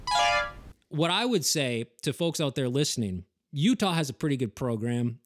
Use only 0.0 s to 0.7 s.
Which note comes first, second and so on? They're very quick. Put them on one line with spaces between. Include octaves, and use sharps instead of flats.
B5 G#5 F5 D5